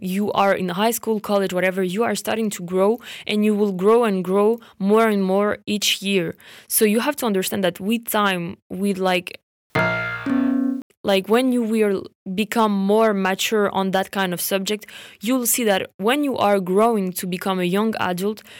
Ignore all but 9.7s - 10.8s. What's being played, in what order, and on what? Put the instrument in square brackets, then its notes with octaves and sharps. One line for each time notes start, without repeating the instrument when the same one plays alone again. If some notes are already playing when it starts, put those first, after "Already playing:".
[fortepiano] A#1 [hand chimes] F6 C7
[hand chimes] B3 C#4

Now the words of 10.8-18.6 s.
like when you will become more mature on that kind of subject you'll see that when you are growing to become a young adult